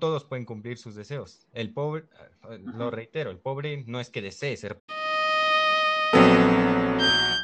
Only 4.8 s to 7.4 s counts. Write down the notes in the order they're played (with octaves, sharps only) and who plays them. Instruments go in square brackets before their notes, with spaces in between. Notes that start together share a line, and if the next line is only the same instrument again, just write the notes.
[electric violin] D#5
[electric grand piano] A#1 F#3 B3 [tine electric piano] C4 A4
[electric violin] G6